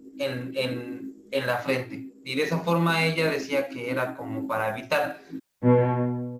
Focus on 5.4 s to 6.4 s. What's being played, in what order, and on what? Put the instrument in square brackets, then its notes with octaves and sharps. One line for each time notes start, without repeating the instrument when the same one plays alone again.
[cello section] B2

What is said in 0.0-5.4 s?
en, en, en la frente. Y de esa forma ella decía que era como para evitar.